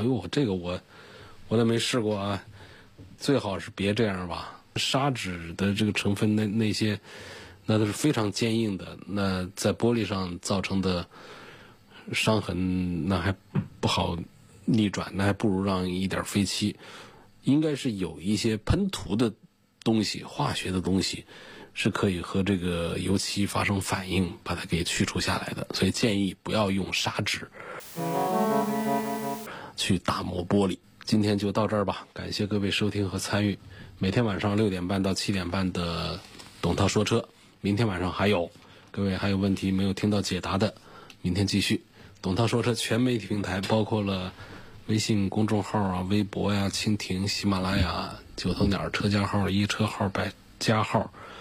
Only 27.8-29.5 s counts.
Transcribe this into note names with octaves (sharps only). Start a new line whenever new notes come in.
C#3 E3
F#3
G#3 A3
C#3
C#3 A3
C#3
C#3
C#3